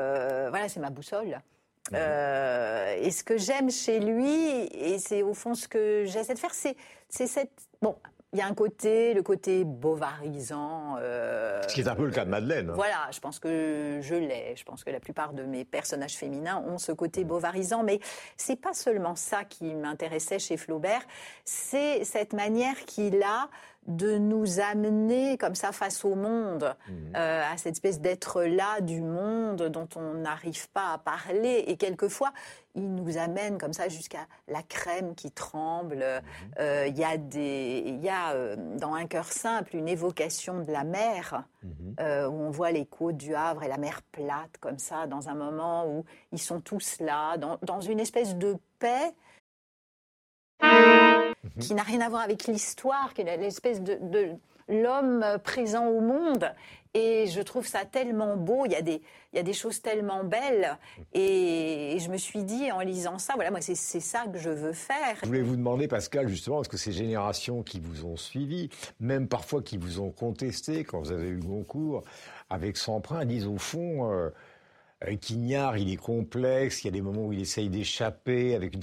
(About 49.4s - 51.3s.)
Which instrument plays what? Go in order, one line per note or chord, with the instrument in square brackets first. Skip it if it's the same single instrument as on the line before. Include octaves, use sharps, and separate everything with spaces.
[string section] A3 A#3 E4 [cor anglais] D#4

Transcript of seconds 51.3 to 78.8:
qui n'a rien à voir avec l'histoire, qui est l'espèce de, de l'homme présent au monde. Et je trouve ça tellement beau, il y a des, il y a des choses tellement belles. Et, je me suis dit, en lisant ça, voilà, moi, c'est ça que je veux faire. Je voulais vous demander, Pascal, justement, parce que ces générations qui vous ont suivi, même parfois qui vous ont contesté quand vous avez eu Goncourt, avec son emprunt, disent au fond, euh, Quignard, il est complexe, il y a des moments où il essaye d'échapper avec une